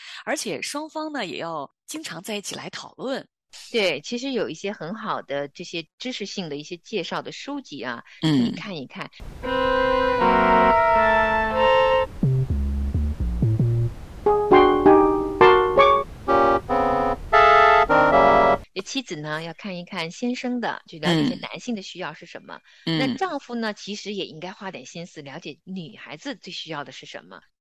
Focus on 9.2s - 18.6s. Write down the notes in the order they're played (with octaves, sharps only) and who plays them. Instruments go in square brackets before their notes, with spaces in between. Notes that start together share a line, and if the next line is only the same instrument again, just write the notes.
[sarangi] C4 [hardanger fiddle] B4 [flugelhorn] C5
[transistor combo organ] F#3 A#3 C4 [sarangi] A#4 [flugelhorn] E5
[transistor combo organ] A3 [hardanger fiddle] A5
[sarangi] A4 [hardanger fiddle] C5 A#5
[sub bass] C3
C#2
D2
A#1
A2
A#2
[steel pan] G#4
D4 F#4 G#4 G5 C6
D#4 G4 G#5
F#4 A#4 A5 C6 D6
G#4 C#5 C#6 D6
[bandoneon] A#2 C#4 G4
C#3 B3 C4
G#4 A4 E5 F5 A5
D#3 C4 D4 A#4
C#3 F#3 G3 A#3 C#4 E5